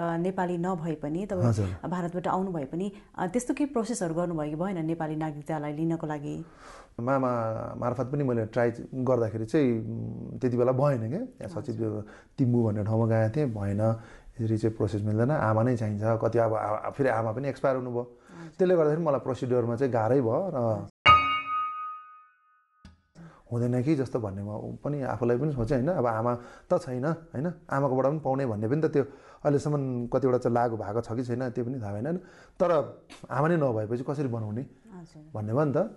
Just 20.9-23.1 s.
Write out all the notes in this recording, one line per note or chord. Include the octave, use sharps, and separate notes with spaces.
D#6 C#7 F7